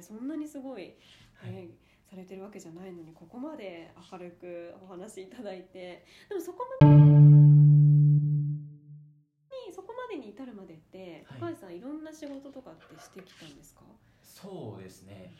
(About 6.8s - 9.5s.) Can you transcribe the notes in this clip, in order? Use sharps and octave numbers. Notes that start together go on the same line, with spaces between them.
D3